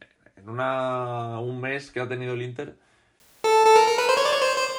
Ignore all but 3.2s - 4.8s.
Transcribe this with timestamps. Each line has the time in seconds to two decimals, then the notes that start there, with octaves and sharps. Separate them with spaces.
3.44 A4
3.66 A4
3.76 A#4
3.88 A#4
3.98 B4
4.09 C5
4.17 C#5
4.25 D5
4.33 C#5
4.42 C5
4.58 C5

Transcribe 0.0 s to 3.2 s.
un mes que ha tenido el Inter